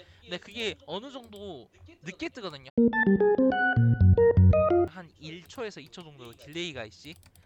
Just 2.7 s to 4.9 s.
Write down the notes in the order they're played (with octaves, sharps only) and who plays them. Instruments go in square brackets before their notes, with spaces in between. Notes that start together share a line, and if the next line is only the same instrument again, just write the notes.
[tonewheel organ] A#3
A5
G3
G#4
C4
F#5
A#2
F#2
A#4
F#2
D#5
F4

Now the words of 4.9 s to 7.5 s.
한 1초에서 2초 정도 딜레이가 있지.